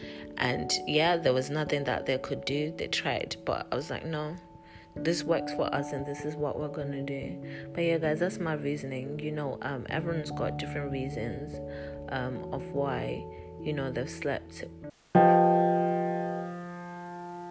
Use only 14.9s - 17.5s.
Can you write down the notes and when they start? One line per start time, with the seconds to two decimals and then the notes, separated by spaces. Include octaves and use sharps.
15.15 F3 G4 B4 D#5 G5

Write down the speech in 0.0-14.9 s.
And yeah, there was nothing that they could do. They tried, but I was like, no, this works for us and this is what we're gonna do. But yeah, guys, that's my reasoning. You know, um, everyone's got different reasons um, of why, you know, they've slept